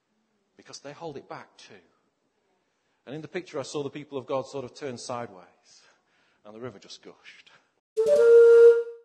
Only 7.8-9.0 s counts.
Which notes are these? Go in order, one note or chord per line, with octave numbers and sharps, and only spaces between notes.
A4
D5
A#4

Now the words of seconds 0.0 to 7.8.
Because they hold it back too. And in the picture, I saw the people of God sort of turn sideways and the river just gushed,